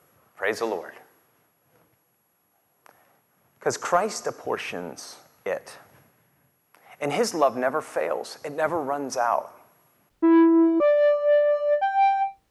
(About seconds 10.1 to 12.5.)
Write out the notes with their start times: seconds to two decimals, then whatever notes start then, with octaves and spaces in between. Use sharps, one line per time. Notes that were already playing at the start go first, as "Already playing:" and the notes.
10.22 E4
10.80 D5
11.81 G5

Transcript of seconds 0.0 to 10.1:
Praise the Lord. Because Christ apportions it. And his love never fails. It never runs out.